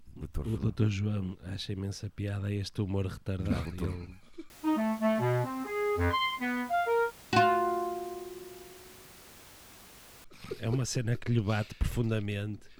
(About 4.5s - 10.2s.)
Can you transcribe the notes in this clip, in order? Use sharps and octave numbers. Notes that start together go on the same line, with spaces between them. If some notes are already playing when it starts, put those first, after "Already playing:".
D#4
A3
A3
B2
C4
G#4
F2
C6
B3
F5
A#4
F4 F#4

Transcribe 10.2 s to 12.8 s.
é uma cena que lhe bate profundamente.